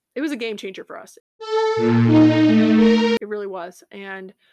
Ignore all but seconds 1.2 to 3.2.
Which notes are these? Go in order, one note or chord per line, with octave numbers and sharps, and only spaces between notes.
A4
A#2
D#4
A3
A#4